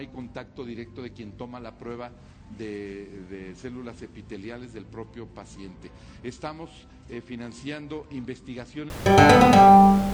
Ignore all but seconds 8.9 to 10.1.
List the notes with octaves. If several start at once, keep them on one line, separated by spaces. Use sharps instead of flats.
G3
D3
B3
B3
G3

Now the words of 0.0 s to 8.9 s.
hay contacto directo de quien toma la prueba de, células epiteliales del propio paciente. Estamos eh, financiando investigación